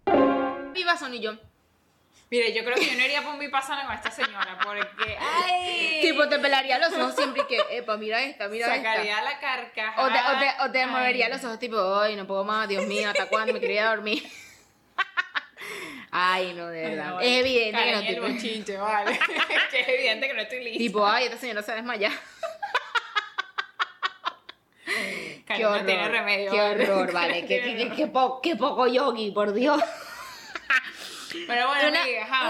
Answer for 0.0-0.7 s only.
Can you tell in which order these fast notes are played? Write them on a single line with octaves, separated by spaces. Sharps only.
G4 F4 C#4 C5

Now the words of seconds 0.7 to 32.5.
mi vaso y yo Mire, yo creo que yo no iría por mi pasana con esta señora, porque. ¡Ay! Tipo, te pelaría los ojos siempre y que, epa, mira esta, mira Sacaría esta. la carcajada. O te, o te, o te movería los ojos, tipo, ay, no puedo más, Dios mío, ¿hasta cuándo me quería dormir? Ay, no, de verdad. es evidente que no estoy. El bochinche, vale. es evidente que no estoy lista. Tipo, ay, esta señora se desmaya. qué horror, no tiene remedio. Qué horror, vale. qué, qué, qué, qué, poco yogi, por Dios. Pero bueno, una, amiga,